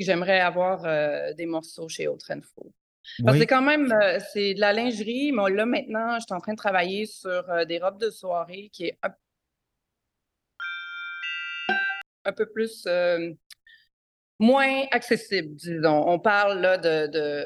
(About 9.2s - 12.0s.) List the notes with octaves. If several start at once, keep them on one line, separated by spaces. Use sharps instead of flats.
F6 G6 D7
B6 E7 F7
G5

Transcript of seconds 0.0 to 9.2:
J'aimerais avoir euh, des morceaux chez Autre Fou. Parce que c'est quand même, euh, c'est de la lingerie, mais là, maintenant, je suis en train de travailler sur des robes de soirée qui est